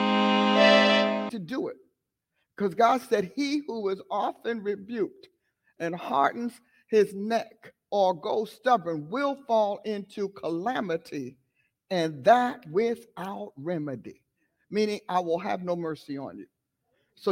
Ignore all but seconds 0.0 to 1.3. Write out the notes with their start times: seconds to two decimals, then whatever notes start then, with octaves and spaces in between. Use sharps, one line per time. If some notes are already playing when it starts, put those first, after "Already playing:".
Already playing: G#3 C4 D#4 G#4
0.57 D5 E5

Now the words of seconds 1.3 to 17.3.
to do it. Because God said, He who is often rebuked and hardens his neck or goes stubborn will fall into calamity, and that without remedy. Meaning, I will have no mercy on you. So,